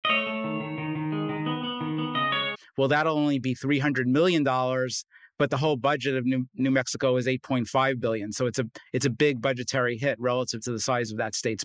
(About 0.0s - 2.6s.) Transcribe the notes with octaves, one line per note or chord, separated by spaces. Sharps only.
D#5
A3 C#5
A3
D#3
D#3
D#3
D#3
G#3
D#3
B3
B3
D#3
B3
C#3 D#5
G#3 C#5